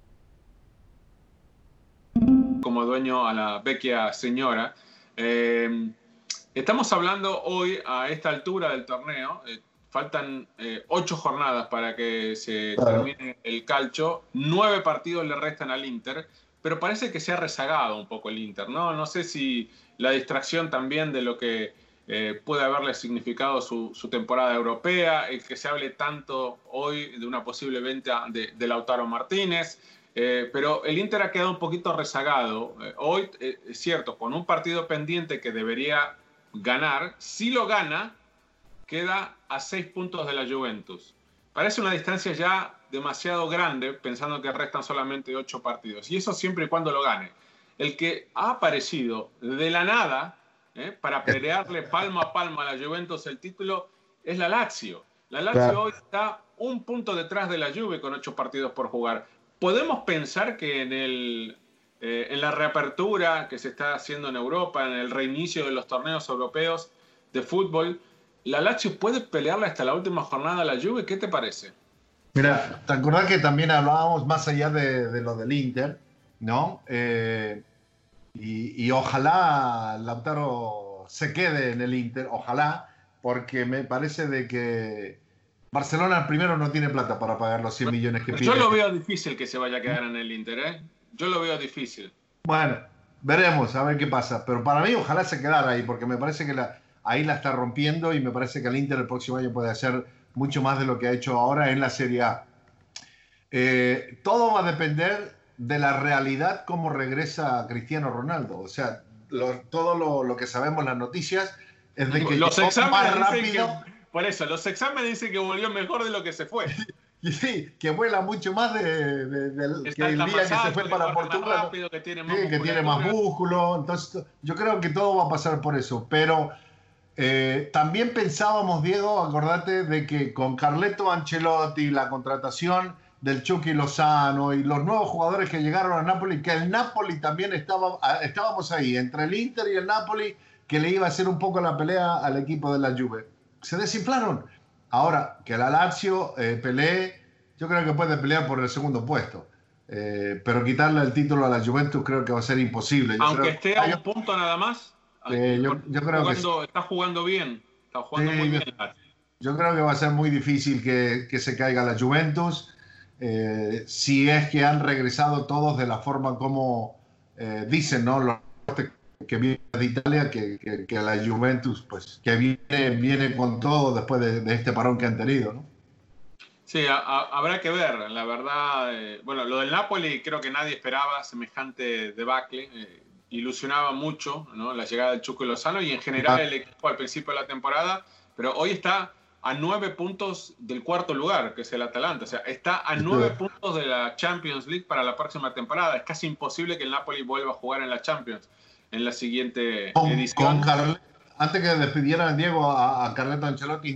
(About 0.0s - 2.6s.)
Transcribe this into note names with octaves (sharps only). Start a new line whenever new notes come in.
A#3
A3
C4